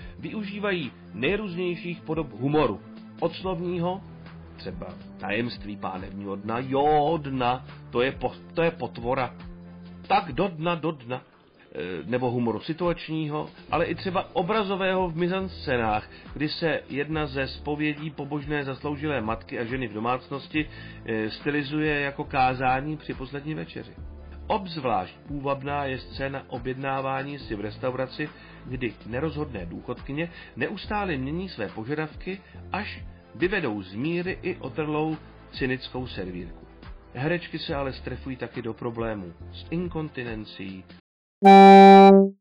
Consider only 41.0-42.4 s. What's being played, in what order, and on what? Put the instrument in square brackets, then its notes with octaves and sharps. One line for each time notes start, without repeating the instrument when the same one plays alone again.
[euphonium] G3 [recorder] G5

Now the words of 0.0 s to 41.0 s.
využívají nejrůznějších podob humoru. Od slovního, třeba tajemství pánevního dna, jo, dna, to je, po, to je potvora. Tak do dna, do dna. E, nebo humoru situačního, ale i třeba obrazového v mizanscenách, kdy se jedna ze spovědí pobožné zasloužilé matky a ženy v domácnosti e, stylizuje jako kázání při poslední večeři. Obzvlášť půvabná je scéna objednávání si v restauraci, kdy nerozhodné důchodkyně neustále mění své požadavky, až vyvedou z míry i otrlou cynickou servírku. Herečky se ale strefují taky do problémů s inkontinencí,